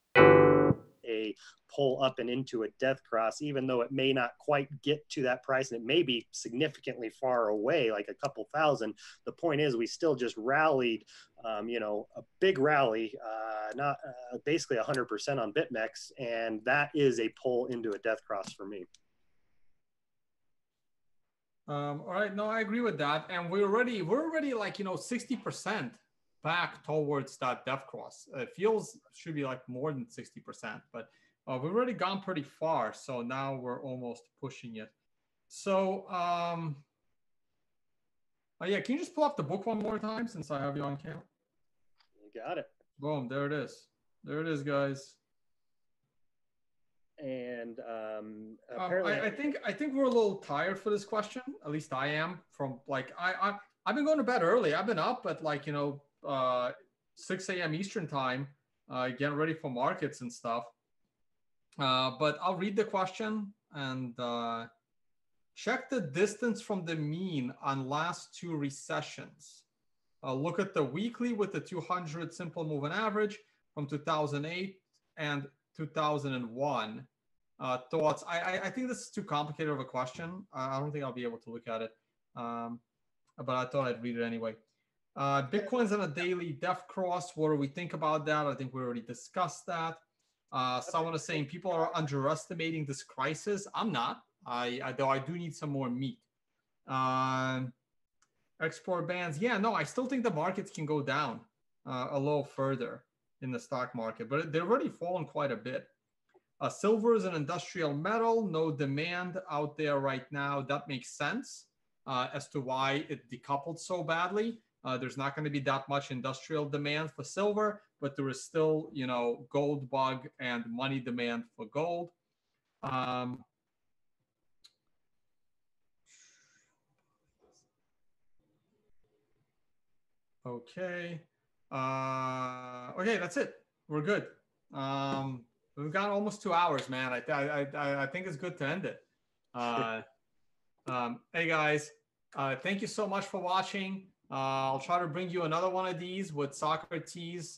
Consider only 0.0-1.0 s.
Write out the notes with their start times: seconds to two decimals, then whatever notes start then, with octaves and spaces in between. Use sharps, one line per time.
0.16 G1 D3 E3 F#4 G4 B4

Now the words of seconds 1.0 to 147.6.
a pull up and into a death cross even though it may not quite get to that price and it may be significantly far away like a couple thousand. The point is we still just rallied um, you know a big rally uh, not uh, basically 100% on bitmex and that is a pull into a death cross for me um, all right, no, I agree with that, and we're already we're already like you know sixty percent back towards that death cross. It feels should be like more than 60%, but uh, we've already gone pretty far. So now we're almost pushing it. So, um, oh yeah, can you just pull up the book one more time since I have you on camera? You got it. Boom, there it is. There it is, guys. And um, um apparently, I, I, think I think we're a little tired for this question. At least I am. From like I, I I've been going to bed early. I've been up at like you know uh, 6 a.m. Eastern time, uh, getting ready for markets and stuff. Uh, but I'll read the question and uh, check the distance from the mean on last two recessions. Uh, look at the weekly with the 200 simple moving average from 2008 and 2001. Uh, thoughts? I, I, think this is too complicated of a question. I don't think I'll be able to look at it, um, but I thought I'd read it anyway. Uh, Bitcoin's on a daily death cross. What do we think about that? I think we already discussed that. Uh, someone is saying people are underestimating this crisis. I'm not. I, I though I do need some more meat. Um, export bans. Yeah, no, I still think the markets can go down uh, a little further in the stock market, but they've already fallen quite a bit. Uh, silver is an industrial metal, no demand out there right now. That makes sense uh, as to why it decoupled so badly. Uh, there's not going to be that much industrial demand for silver, but there is still, you know, gold bug and money demand for gold. Um, okay. Uh, okay, that's it. We're good. Um, we've got almost two hours, man. I, I, I, I think it's good to end it. Uh, um, hey guys, uh, thank you so much for watching. Uh, I'll try to bring you another one of these with Socrates,